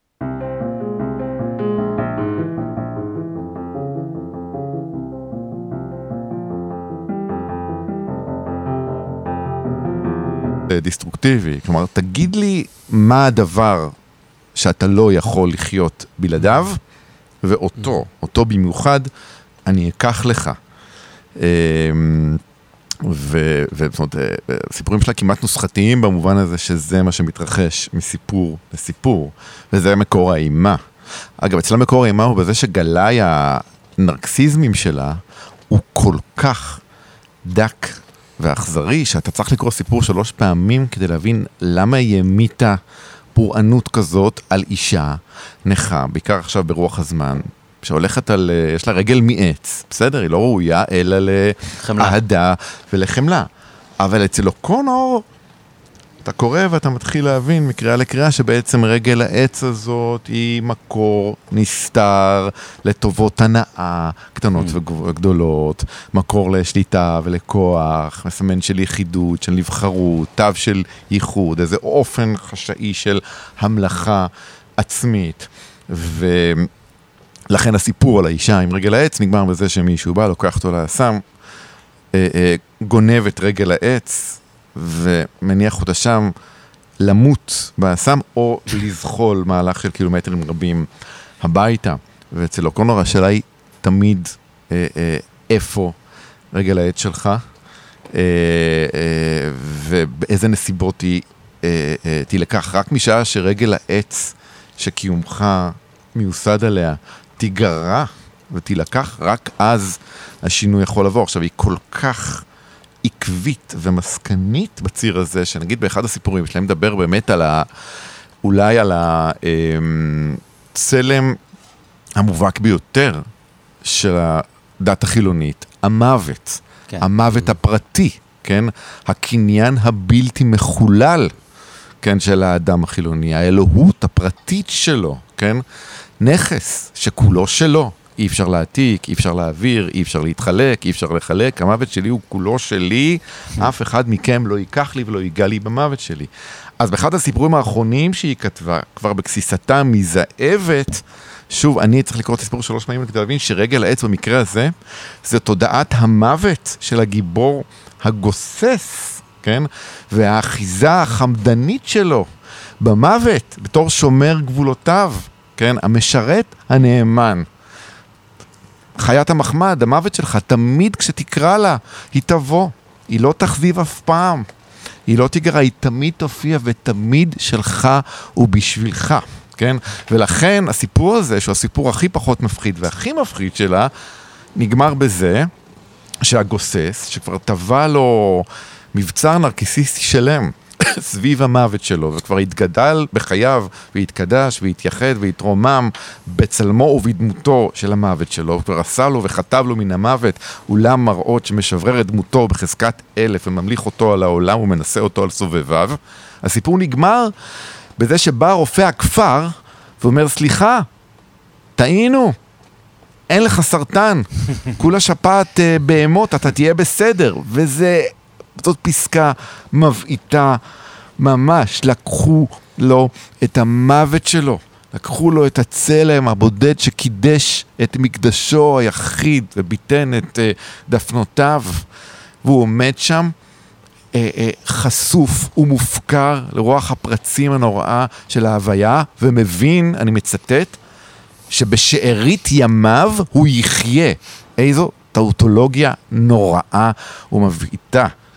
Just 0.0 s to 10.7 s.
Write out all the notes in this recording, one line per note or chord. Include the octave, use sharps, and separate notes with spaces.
C2
C4
A#2
G#3
C2
C4
A#2
G#3
A#1
A#1
G#2
E3
A#1
A#1
G#2
E3
F2
F2
C#3
E3
F2
F2
C#3
E3
C2
C4
A#2
F3
C2
C4
A#2
F3
F2
F2
E3
G3
F2
F2
E3
G3
F1
F1
F2
C3
F1
F1
F2
C3
E1
F3
E2
C3
E1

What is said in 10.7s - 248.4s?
אה, דיסטרוקטיבי. כלומר, תגיד לי מה הדבר שאתה לא יכול לחיות בלעדיו, ואותו, אותו במיוחד, אני אקח לך. אה, ו- וזאת אומרת, אה, הסיפורים שלה כמעט נוסחתיים במובן הזה שזה מה שמתרחש מסיפור לסיפור, וזה מקור האימה. אגב, אצלה מקור האימה הוא בזה שגלאי הנרקסיזמים שלה הוא כל כך דק ואכזרי, שאתה צריך לקרוא סיפור שלוש פעמים כדי להבין למה היא המיתה פורענות כזאת על אישה נכה, בעיקר עכשיו ברוח הזמן, שהולכת על, אה, יש לה רגל מעץ, בסדר, היא לא ראויה אלא. לאהדה ולחמלה. אבל אצל אוקונור, אתה קורא ואתה מתחיל להבין מקריאה לקריאה שבעצם רגל העץ הזאת היא מקור נסתר לטובות הנאה קטנות וגדולות, מקור לשליטה ולכוח, מסמן של יחידות, של נבחרות, תו של ייחוד, איזה אופן חשאי של המלכה עצמית. ולכן הסיפור על האישה עם רגל העץ נגמר בזה שמישהו בא, לוקח אותו לאסם, אה, אה, גונב את רגל העץ ומניח אותה שם למות באסם או לזחול מהלך של קילומטרים רבים הביתה. ואצל אוקונור השאלה היא תמיד אה, אה, איפה רגל העץ שלך אה, אה, ובאיזה נסיבות היא אה, אה, תילקח. רק משעה שרגל העץ שקיומך מיוסד עליה תיגרע ותילקח, רק אז השינוי יכול לבוא. עכשיו, היא כל כך עקבית ומסקנית בציר הזה, שנגיד באחד הסיפורים שלהם מדבר באמת על ה... אולי על הצלם המובהק ביותר של הדת החילונית, המוות. כן. המוות הפרטי, כן? הקניין הבלתי מחולל, כן, של האדם החילוני, האלוהות הפרטית שלו, כן? נכס שכולו שלו. אי אפשר להעתיק, אי אפשר להעביר, אי אפשר להתחלק, אי אפשר לחלק, המוות שלי הוא כולו שלי, אף אחד מכם לא ייקח לי ולא ייגע לי במוות שלי. אז באחד הסיפורים האחרונים שהיא כתבה, כבר בגסיסתה מזאבת, שוב, אני צריך לקרוא את הסיפור שלוש פעמים כדי להבין שרגל העץ במקרה הזה, זה תודעת המוות של הגיבור הגוסס, כן? והאחיזה החמדנית שלו במוות, בתור שומר גבולותיו, כן? המשרת הנאמן. חיית המחמד, המוות שלך, תמיד כשתקרא לה, היא תבוא. היא לא תכזיב אף פעם. היא לא תיגרע, היא תמיד תופיע ותמיד שלך ובשבילך, כן? ולכן הסיפור הזה, שהוא הסיפור הכי פחות מפחיד והכי מפחיד שלה, נגמר בזה שהגוסס, שכבר טבע לו מבצר נרקיסיסטי שלם סביב המוות שלו, וכבר התגדל בחייו, והתקדש, והתייחד, והתרומם בצלמו ובדמותו של המוות שלו, וכבר עשה לו וכתב לו מן המוות אולם מראות שמשברר את דמותו בחזקת אלף, וממליך אותו על העולם ומנסה אותו על סובביו. הסיפור נגמר בזה שבא רופא הכפר ואומר, סליחה, טעינו, אין לך סרטן, כולה שפעת אה, בהמות, אתה תהיה בסדר. וזה זאת פסקה מבעיטה ממש. לקחו לו את המוות שלו. לקחו לו את הצלם הבודד שקידש את מקדשו היחיד וביטן את uh, דפנותיו, והוא עומד שם uh, uh, חשוף ומופקר לרוח הפרצים הנוראה של ההוויה, ומבין, אני מצטט, שבשארית ימיו הוא יחיה. איזו טאוטולוגיה נוראה ומבעיטה.